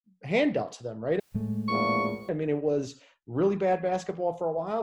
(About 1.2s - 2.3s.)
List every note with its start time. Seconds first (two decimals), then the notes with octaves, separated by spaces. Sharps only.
1.34 A2 G#3 A3
1.68 A#1 E2 A#2 C#6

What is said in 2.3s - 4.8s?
I mean, it was really bad basketball for a while.